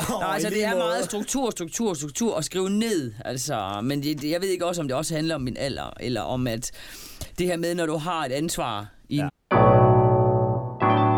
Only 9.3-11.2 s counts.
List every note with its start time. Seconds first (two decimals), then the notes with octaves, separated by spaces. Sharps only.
9.51 B1 A2 F#3 B3 D5
10.80 A2 F#3 B3 D4 E5
10.90 G5
10.97 A5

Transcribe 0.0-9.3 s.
Nå, Åh, altså, det er måde. meget struktur, struktur, struktur og skrive ned. Altså, men det, jeg ved ikke også, om det også handler om min alder, eller om at det her med, når du har et ansvar i en Ja.